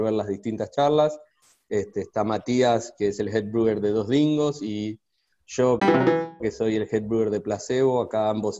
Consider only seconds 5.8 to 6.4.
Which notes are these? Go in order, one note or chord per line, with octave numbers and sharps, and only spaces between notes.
G3
E3
C3
F#3
E3